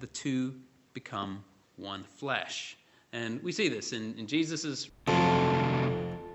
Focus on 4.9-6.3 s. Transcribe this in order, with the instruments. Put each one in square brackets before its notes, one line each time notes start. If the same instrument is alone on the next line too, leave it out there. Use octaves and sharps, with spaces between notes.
[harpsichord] F2 [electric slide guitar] C3 F3 F#3 [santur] A4